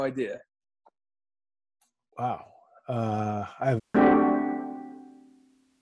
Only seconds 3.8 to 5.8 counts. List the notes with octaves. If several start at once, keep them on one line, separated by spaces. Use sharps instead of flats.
A3 C4 D4 F#4 G4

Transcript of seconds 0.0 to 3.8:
idea. Wow, uh, I've